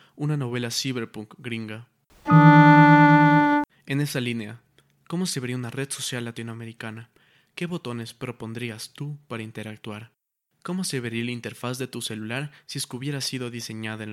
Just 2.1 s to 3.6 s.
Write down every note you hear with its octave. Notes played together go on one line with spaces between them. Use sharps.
D#3 E3 D4 D#6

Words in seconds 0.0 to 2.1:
una novela cyberpunk gringa.